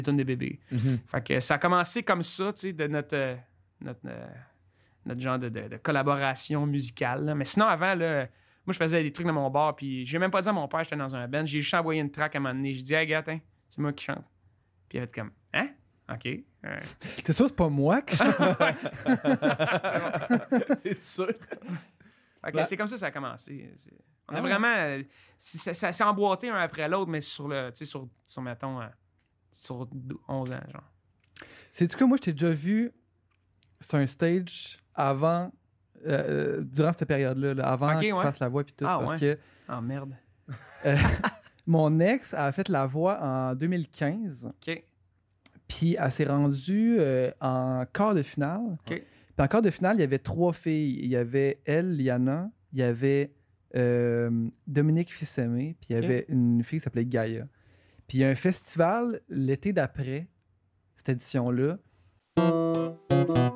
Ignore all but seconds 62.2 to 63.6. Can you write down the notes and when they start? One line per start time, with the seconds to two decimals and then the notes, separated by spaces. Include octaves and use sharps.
62.37 E3 F3
62.74 C3
63.10 C#3 F3
63.29 E3
63.35 B2